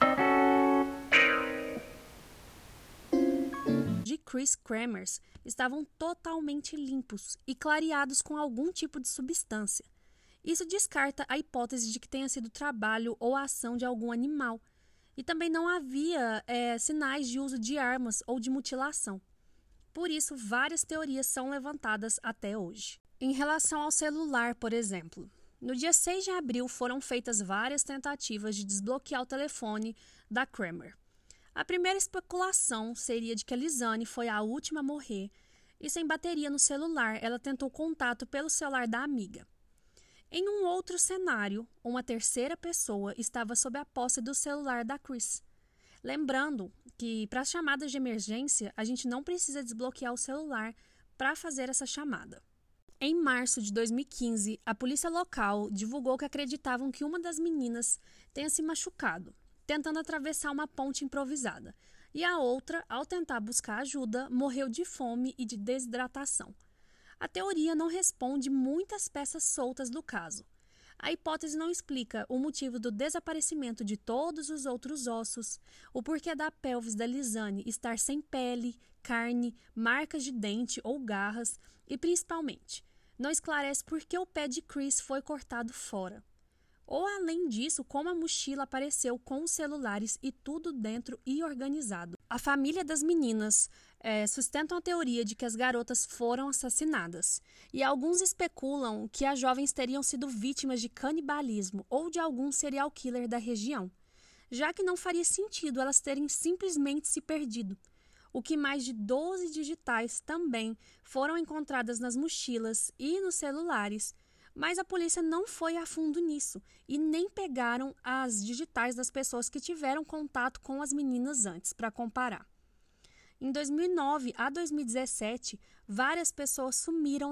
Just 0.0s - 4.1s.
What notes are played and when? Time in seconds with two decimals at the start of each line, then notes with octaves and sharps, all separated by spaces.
0.02 C4 D#4 D5 D#5 E6
0.18 C#4 F#4 A4
1.12 C4 D#4 A#4 B4 C#5 D5
3.12 C4 C#4 E4 F4 C5
3.53 C#6 G#6
3.66 C#3 A#3 C#4 D4 E4 A4
3.86 A2 F3 A3